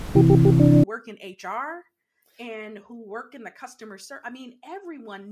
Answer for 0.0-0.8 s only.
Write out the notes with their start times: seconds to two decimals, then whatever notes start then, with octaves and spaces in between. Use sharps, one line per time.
0.15 C3 E3 G4
0.30 G4
0.45 G4
0.59 D4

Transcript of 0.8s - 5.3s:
work in hr and who work in the customer service. I mean, everyone